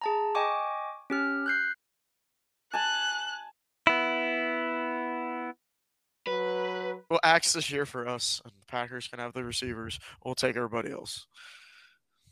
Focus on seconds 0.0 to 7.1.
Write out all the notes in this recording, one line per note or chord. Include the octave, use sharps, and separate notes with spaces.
G#4 A5 A#5
D#5 G5 G#5 C#6 D6
C#4 G4 F6
F#6 G6 C7
G#5 A5 F#6
B3 E4
F#3 B4